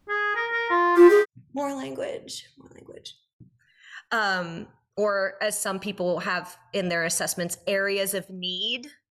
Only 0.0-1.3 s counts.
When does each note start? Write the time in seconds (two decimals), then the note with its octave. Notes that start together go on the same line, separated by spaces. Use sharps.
0.09 G#4
0.36 A#4
0.52 A#4
0.70 F4
0.96 F4 G4
1.10 G#4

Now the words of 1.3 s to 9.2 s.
more language, more language. Um, or as some people have in their assessments, areas of need.